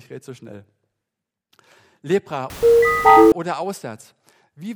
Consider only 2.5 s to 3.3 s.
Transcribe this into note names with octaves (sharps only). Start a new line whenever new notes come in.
A#4
D#6 B6
A4 G5 A5 A#5 D#6 B6
E4 A4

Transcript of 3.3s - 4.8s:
oder Aussatz. Wie